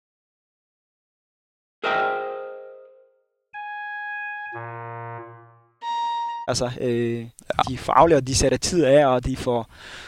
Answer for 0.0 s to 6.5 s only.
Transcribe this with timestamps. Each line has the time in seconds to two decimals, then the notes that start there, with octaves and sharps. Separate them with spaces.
1.84 G#4 A#4 C5 D#5 E5 G5
3.54 G#5
4.54 A#2
5.83 A#5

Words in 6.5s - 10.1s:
Altså, øh, ja. De faglige, og de sætter tid af, og de får